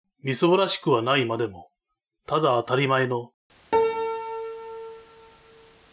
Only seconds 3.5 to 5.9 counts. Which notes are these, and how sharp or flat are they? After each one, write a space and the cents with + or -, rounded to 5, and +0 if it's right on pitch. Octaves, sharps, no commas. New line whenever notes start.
A4 +35